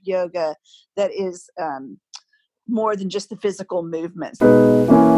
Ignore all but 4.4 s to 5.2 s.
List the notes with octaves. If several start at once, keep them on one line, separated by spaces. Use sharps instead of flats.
B2 G#3 D#4 B4
E3 A#3 C#4 E4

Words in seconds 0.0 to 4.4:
yoga that is um, more than just the physical movements.